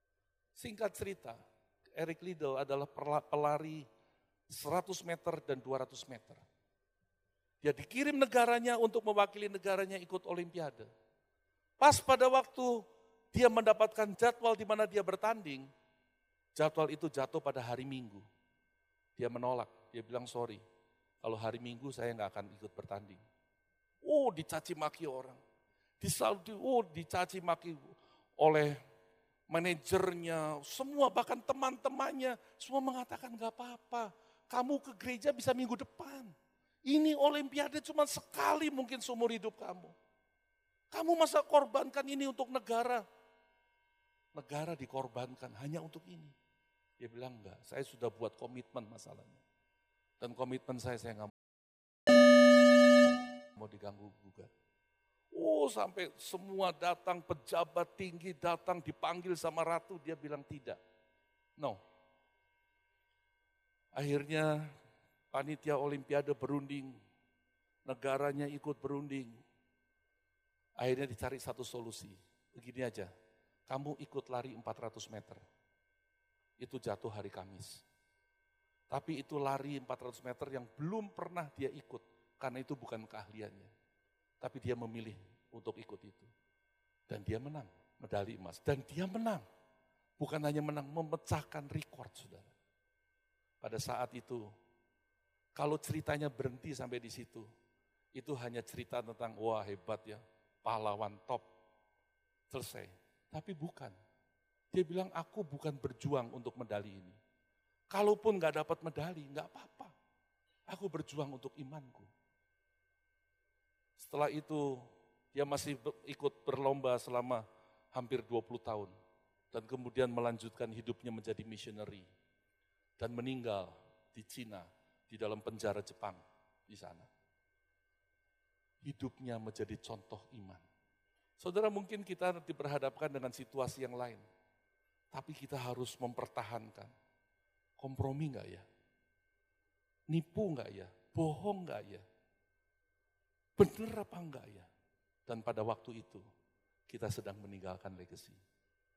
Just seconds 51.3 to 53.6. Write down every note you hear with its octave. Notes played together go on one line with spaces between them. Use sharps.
B3 D5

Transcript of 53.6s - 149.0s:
mau diganggu juga. Oh sampai semua datang, pejabat tinggi datang dipanggil sama ratu, dia bilang tidak. No. Akhirnya panitia olimpiade berunding, negaranya ikut berunding. Akhirnya dicari satu solusi. Begini aja, kamu ikut lari 400 meter. Itu jatuh hari Kamis. Tapi itu lari 400 meter yang belum pernah dia ikut. Karena itu bukan keahliannya. Tapi dia memilih untuk ikut itu. Dan dia menang medali emas. Dan dia menang. Bukan hanya menang, memecahkan rekor saudara. Pada saat itu, kalau ceritanya berhenti sampai di situ, itu hanya cerita tentang wah hebat ya, pahlawan top. Selesai. Tapi bukan. Dia bilang aku bukan berjuang untuk medali ini. Kalaupun nggak dapat medali, nggak apa-apa. Aku berjuang untuk imanku. Setelah itu, dia masih ikut berlomba selama hampir 20 tahun. Dan kemudian melanjutkan hidupnya menjadi missionary. Dan meninggal di Cina, di dalam penjara Jepang di sana hidupnya menjadi contoh iman. Saudara mungkin kita nanti berhadapkan dengan situasi yang lain. Tapi kita harus mempertahankan. Kompromi enggak ya? Nipu enggak ya? Bohong enggak ya? Benar apa enggak ya? Dan pada waktu itu kita sedang meninggalkan legacy.